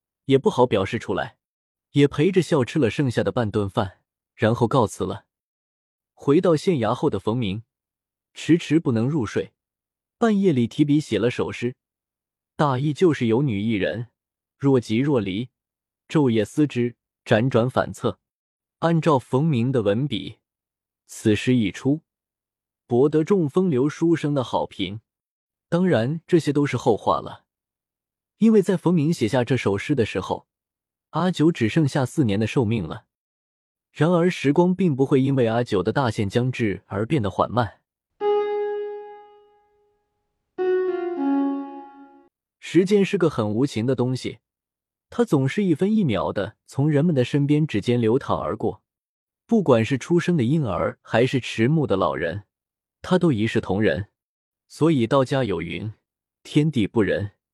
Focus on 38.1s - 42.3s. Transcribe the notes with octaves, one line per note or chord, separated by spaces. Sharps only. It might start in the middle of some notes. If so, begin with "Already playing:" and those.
G#4
F#4
F4
C#4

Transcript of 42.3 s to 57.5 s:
时间是个很无情的东西，它总是一分一秒的从人们的身边指尖流淌而过。不管是出生的婴儿，还是迟暮的老人，他都一视同仁。所以道家有云。天地不仁，